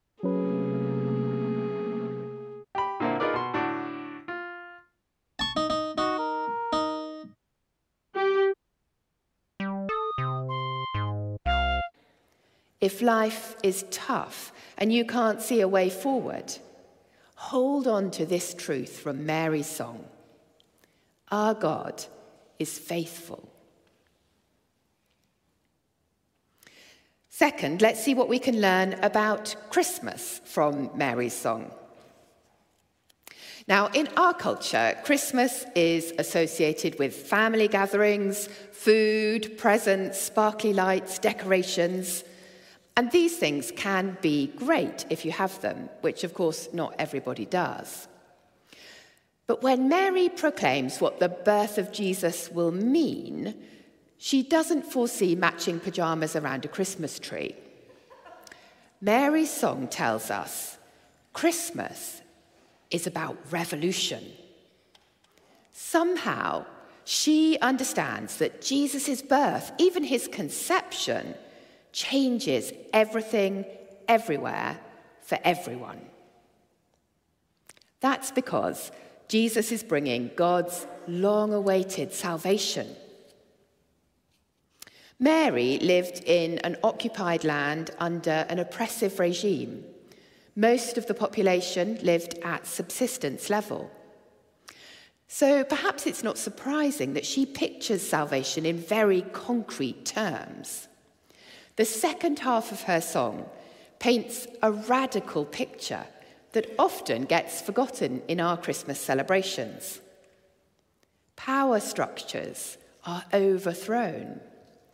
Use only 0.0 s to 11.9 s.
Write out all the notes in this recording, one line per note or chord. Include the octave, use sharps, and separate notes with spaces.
C3 F#3 A3 A#3 C#4 G#4 B4
G4 B5
A#2 D3 A#3 C4 E4
D#4 F4 G#4 A#4 B4 D5
B2 C6
A2 D3 D4 F#4
F4
A5 C#6
D#4
D#4
D#4 F#4
A#4
D#4
G4
G3
A4 D#6
C3
C6
G#2
C2 F5